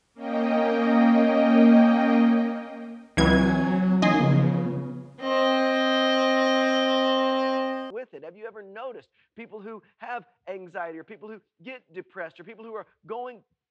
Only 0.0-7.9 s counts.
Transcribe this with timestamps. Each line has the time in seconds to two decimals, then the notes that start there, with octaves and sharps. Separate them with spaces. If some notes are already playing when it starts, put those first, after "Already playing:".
0.14 A#3 C#4 D#5 G5
3.17 C#2 E3 F#3 C4 G#5 G#6
4.02 E3 A#3 C#4 D#4 D#5 G#5 C6
4.20 C#3 F3 B3
5.21 C4 D#5